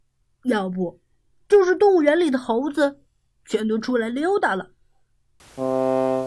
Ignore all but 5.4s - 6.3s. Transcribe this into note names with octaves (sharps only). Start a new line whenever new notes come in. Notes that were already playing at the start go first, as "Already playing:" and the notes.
C3